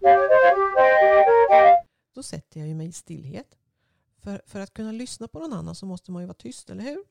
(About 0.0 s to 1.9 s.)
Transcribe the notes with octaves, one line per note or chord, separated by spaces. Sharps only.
G4 C#5 F5
C#5
C5 D#5
C#5 F5
G4
C5 D#5 G5
G4
A#4 C#5
G4 D#5 G5
F5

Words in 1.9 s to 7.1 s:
Då sätter jag ju mig i stillhet. För, för att kunna lyssna på någon annan så måste man ju vara tyst, eller hur?